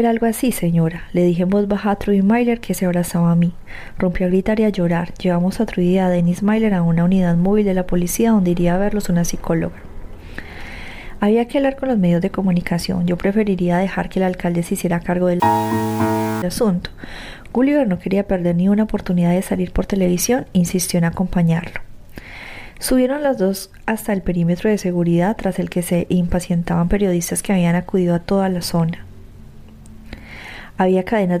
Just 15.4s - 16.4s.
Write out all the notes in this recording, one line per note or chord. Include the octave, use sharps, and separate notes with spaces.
A2 G#5 A#5
A2
A2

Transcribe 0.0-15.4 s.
algo así, señora, le dije en voz baja a Troy Myler que se abrazaba a mí. Rompió a gritar y a llorar. Llevamos a Trudy y a Dennis Myler a una unidad móvil de la policía donde iría a verlos una psicóloga. Había que hablar con los medios de comunicación. Yo preferiría dejar que el alcalde se hiciera cargo del